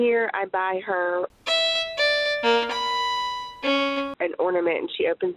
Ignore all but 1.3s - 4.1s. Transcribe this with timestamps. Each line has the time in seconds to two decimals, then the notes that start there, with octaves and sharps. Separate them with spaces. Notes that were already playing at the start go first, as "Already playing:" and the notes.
1.47 E5
1.98 D5
2.43 A#3
2.71 B5
3.63 C#4